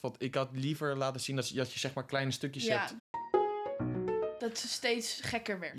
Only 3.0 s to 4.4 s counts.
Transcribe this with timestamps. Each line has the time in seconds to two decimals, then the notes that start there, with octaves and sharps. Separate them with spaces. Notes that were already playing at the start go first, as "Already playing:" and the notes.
3.14 A#5
3.34 G#4
3.66 C#5
3.79 B1
3.94 F#3
4.08 A4
4.22 D#5